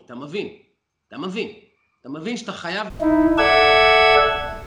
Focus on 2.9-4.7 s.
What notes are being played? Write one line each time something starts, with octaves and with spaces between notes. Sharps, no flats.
D#4 E4
A4 D5 E5 F#5 E6 G#6